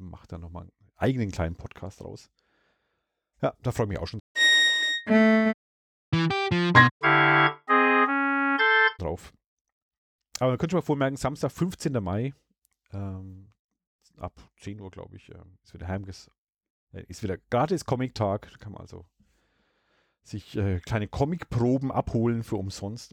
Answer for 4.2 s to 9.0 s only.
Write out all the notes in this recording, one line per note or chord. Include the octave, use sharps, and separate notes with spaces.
A#6
A3
E3
G4
F3
B2 C6 G#6 A#6
D3 E4 G4 F5 C#6 G#6
C4 G#4 D#5
C#4
A4 C6 G6 A6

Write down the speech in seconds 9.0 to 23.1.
drauf. Aber man könnte mal vormerken, Samstag, 15. Mai, ähm, ab 10 Uhr, glaube ich, äh, ist wieder Heimges, äh, ist wieder gratis Comic-Tag. Kann man also sich äh, kleine Comic-Proben abholen für umsonst